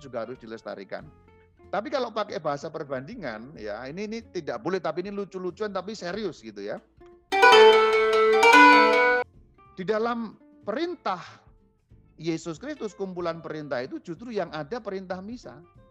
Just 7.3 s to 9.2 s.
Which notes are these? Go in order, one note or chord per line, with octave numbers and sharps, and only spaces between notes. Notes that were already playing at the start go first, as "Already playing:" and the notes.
G4
B4
A3 A4
A3
A3
A3
G4
A#4
D4 B4
A3
B3